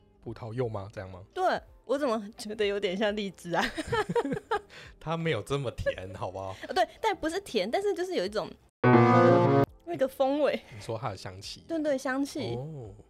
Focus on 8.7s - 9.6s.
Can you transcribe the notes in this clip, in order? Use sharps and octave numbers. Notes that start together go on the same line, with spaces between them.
B2
A#2 B3
F3
C#3
C#3